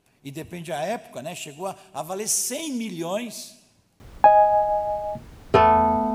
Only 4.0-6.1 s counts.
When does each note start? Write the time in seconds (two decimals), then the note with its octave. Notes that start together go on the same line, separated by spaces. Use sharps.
4.24 D#5 G#5
5.54 E2 A3 B3 A4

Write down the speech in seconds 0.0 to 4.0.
e depende da época, né, chegou a, a valer 100 milhões